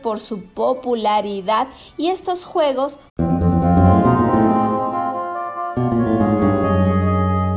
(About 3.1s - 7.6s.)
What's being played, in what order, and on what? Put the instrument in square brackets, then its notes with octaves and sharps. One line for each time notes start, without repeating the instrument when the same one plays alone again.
[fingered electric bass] E2 [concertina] C4
[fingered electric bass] F2
[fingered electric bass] F2 [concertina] C4
[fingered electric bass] E2
[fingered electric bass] F2 [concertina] F4
[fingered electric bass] F#2
[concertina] G#3
[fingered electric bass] A2
[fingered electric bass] B2 [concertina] D#4
[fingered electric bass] A#2
[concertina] C4
[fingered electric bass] A2
[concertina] G#3
C4
F4
F4
D5
F4
[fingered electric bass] B2 [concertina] F4
[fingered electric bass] A#2
[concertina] C#5
[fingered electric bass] A2
[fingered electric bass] G#2 [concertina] G#4
[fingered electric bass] G2 [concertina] C#5
[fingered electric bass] F#2 [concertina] D#5
[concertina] G#4
D#5
G#4